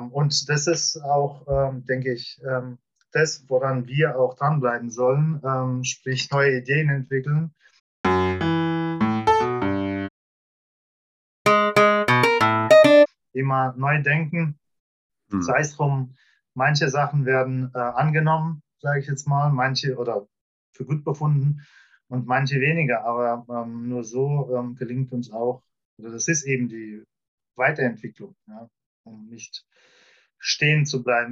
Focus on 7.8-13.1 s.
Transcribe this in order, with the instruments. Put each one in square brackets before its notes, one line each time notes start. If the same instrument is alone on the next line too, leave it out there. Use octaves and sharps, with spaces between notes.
[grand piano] F#2
E3
A2
A4
B2
G2
[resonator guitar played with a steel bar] G#3
G#3
B2
A#4
A2
D#5
D4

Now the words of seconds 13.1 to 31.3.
immer neu denken, mhm. sei es drum, manche Sachen werden äh, angenommen, sage ich jetzt mal, manche oder für gut befunden und manche weniger. Aber ähm, nur so ähm, gelingt uns auch, oder das ist eben die Weiterentwicklung, ja, um nicht stehen zu bleiben.